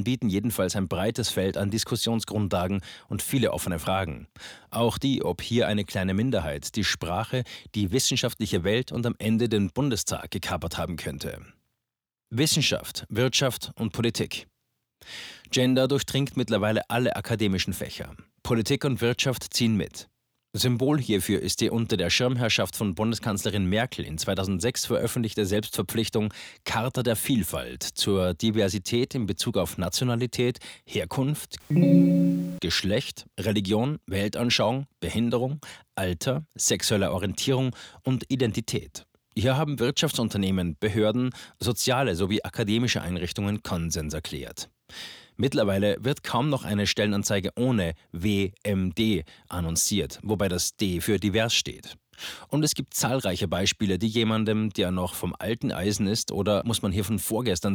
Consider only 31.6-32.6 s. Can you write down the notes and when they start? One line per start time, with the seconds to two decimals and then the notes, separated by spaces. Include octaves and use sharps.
31.70 D3
31.76 F3
31.82 C#4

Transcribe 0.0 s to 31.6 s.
bieten jedenfalls ein breites Feld an Diskussionsgrundlagen und viele offene Fragen. Auch die, ob hier eine kleine Minderheit die Sprache, die wissenschaftliche Welt und am Ende den Bundestag gekapert haben könnte. Wissenschaft, Wirtschaft und Politik. Gender durchdringt mittlerweile alle akademischen Fächer. Politik und Wirtschaft ziehen mit. Symbol hierfür ist die unter der Schirmherrschaft von Bundeskanzlerin Merkel in 2006 veröffentlichte Selbstverpflichtung Charta der Vielfalt zur Diversität in Bezug auf Nationalität, Herkunft,